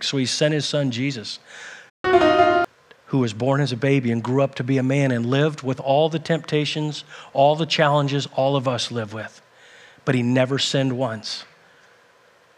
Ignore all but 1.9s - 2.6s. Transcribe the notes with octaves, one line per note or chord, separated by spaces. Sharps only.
F#4
F4
D#4
F4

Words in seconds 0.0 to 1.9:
So He sent His Son Jesus